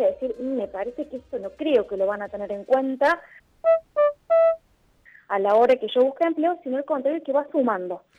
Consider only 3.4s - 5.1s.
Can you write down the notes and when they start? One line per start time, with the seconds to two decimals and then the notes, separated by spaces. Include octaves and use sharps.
3.64 E5
3.97 D5
4.30 E5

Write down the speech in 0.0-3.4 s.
decir, "Mm, me parece que esto no creo que lo van a tener en cuenta